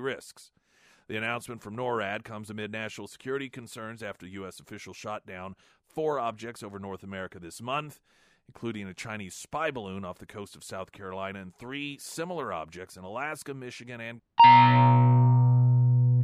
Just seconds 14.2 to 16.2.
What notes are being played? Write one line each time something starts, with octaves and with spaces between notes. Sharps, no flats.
B2 A#5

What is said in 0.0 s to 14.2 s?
risks. The announcement from NORAD comes amid national security concerns after U.S. officials shot down four objects over North America this month, including a Chinese spy balloon off the coast of South Carolina and three similar objects in Alaska, Michigan, and